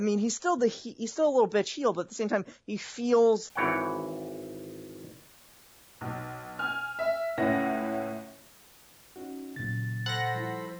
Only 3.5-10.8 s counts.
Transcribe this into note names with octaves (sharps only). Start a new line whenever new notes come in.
G#1 E3 C#5 F#5 G5
B1
G#5 F6
E5
C#2 A2 C#4 E4 F#5 A#6
C#4 D#4 F#4
A#2 C#3 F#3 A6
A4 C5 F#5 B5 A#6
F3 G3 E4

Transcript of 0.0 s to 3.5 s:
mean, he's still the he, he's still a little bitch heel, but at the same time, he feels